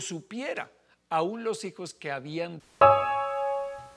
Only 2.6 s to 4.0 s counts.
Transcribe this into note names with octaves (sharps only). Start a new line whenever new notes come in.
C#5 G#5 D#6 E6